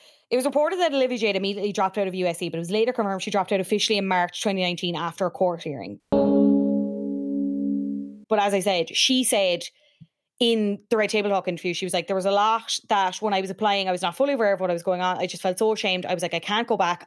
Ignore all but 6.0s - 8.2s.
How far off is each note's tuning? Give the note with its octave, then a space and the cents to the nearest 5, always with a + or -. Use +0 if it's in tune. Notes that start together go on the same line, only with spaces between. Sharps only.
G#3 +0 C#4 +10 A#4 +0